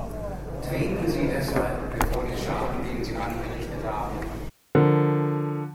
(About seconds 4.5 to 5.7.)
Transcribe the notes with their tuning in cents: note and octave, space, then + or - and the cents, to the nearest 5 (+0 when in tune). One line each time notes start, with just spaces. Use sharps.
D3 +0 F3 +0 A#4 +0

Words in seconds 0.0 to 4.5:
Treten Sie deshalb, bevor der Schaden, den Sie angerichtet haben,